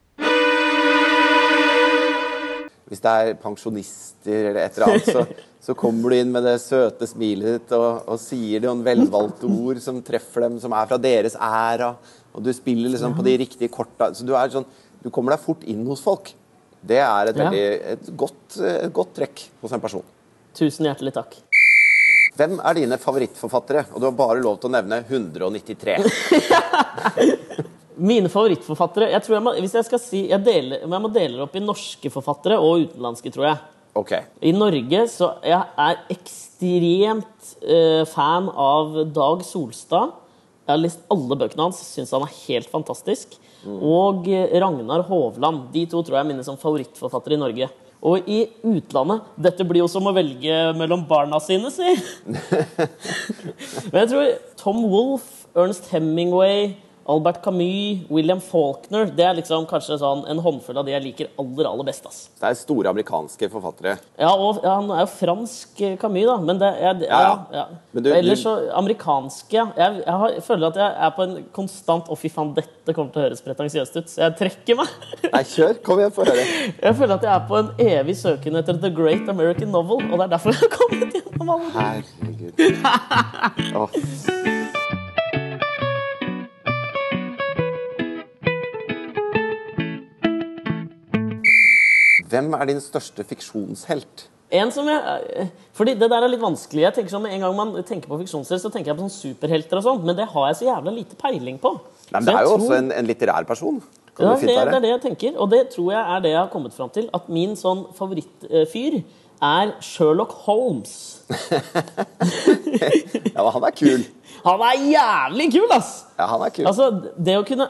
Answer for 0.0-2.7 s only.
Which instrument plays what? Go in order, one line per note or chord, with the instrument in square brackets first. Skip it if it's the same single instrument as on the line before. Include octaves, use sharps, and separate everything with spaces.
[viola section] D4 D#4 B4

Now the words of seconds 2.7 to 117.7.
Hvis det er pensjonister eller et eller annet, så, så kommer du inn med det søte smilet ditt og, og sier noen velvalgte ord som treffer dem, som er fra deres æra. Og du spiller liksom på de riktige korta. Så du er sånn Du kommer deg fort inn hos folk. Det er et veldig et godt, et godt trekk hos en person. Tusen hjertelig takk. Hvem er dine favorittforfattere? Og du har bare lov til å nevne 193. Mine favorittforfattere jeg tror jeg må, Hvis jeg skal si jeg, deler, jeg må dele det opp i norske forfattere og utenlandske, tror jeg. Okay. I Norge så jeg er ekstremt uh, fan av Dag Solstad. Jeg har lest alle bøkene hans, syns han er helt fantastisk. Og eh, Ragnar Hovland. De to tror jeg er mine som favorittforfattere i Norge. Og i utlandet Dette blir jo som å velge mellom barna sine, si. Men jeg tror Tom Wolfe, Ernst Hemingway, Albert Camus, William Faulkner Det er liksom kanskje sånn en håndfull av de jeg liker aller aller best. ass. Det er store amerikanske forfattere. Ja, og ja, Han er jo fransk eh, Camus, da. Men det er, Ja, ja. Men du- Ellers så amerikanske jeg, jeg, har, jeg føler at jeg er på en konstant Å, fy faen, dette kommer til å høres pretensiøst ut, så jeg trekker meg. Nei, kjør! Kom igjen, få høre. Jeg føler at jeg er på en evig søken etter The Great American Novel, og det er derfor jeg har kommet gjennom alle de. Herregud. Åh. Hvem er din største fiksjonshelt? En som jeg, fordi Det der er litt vanskelig. Jeg tenker sånn, En gang man tenker på fiksjonsserier, så tenker jeg på sånn superhelter og sånn, men det har jeg så jævla lite peiling på. Nei, men Det er jo tror- også en, en litterær person. Kan Ja, det det, det er det jeg tenker, og det tror jeg er det jeg har kommet fram til. At min sånn favorittfyr er Sherlock Holmes. Ja, men han er kul. Han er jævlig kul, ass! Ja, han er kul. Altså, det å kunne,